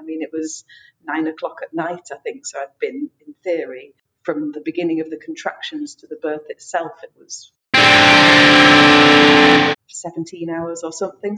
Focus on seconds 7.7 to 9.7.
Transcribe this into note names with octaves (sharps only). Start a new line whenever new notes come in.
D3 C4